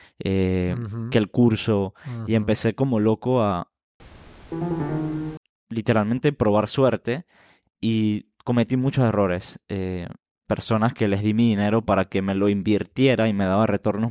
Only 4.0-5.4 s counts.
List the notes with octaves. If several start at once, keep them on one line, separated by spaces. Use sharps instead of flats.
E3
F3
E3
D3
D#3